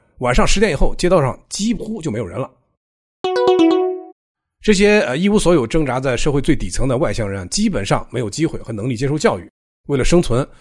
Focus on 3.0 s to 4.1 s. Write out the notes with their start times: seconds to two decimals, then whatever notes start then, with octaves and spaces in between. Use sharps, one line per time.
3.24 F#4
3.36 B4
3.47 F#4
3.59 E4
3.71 F#4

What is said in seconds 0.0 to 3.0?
晚上十点以后，街道上几乎就没有人了。